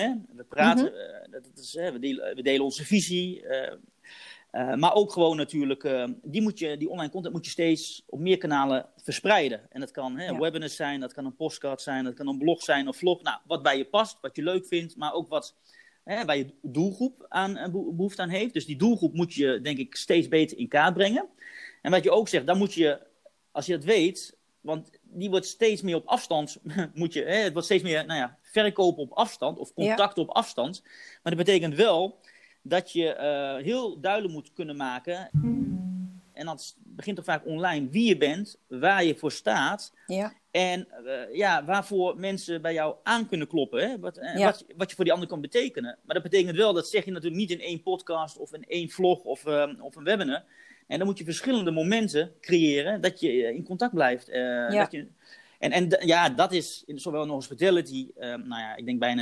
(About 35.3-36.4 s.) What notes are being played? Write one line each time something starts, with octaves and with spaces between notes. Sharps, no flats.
D3
A#3
C#4
G3
F#3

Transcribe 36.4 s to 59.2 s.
En dat begint toch vaak online wie je bent, waar je voor staat. Ja. En uh, ja, waarvoor mensen bij jou aan kunnen kloppen. Hè? Wat, ja. wat, wat, je voor die ander kan betekenen. Maar dat betekent wel, dat zeg je natuurlijk niet in één podcast of in één vlog of, uh, of een webinar. En dan moet je verschillende momenten creëren dat je in contact blijft. Ja. Dat je, en, en ja, dat is in, zowel in hospitality, uh, nou ja, ik denk bijna